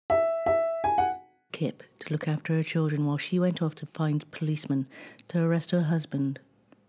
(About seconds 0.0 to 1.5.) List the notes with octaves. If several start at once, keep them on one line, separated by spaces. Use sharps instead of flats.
E5
E5
G#5
F#5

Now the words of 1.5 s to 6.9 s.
Kipp to look after her children while she went off to find policemen to arrest her husband.